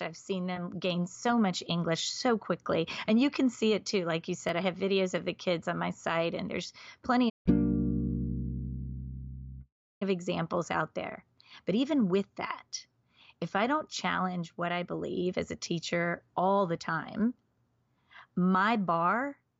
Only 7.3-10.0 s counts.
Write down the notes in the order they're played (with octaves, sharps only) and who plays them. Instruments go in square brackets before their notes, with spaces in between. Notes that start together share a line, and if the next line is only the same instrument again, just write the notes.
[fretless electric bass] C2 F#3 A#3 D4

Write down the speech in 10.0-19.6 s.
of examples out there. But even with that, if I don't challenge what I believe as a teacher all the time, my bar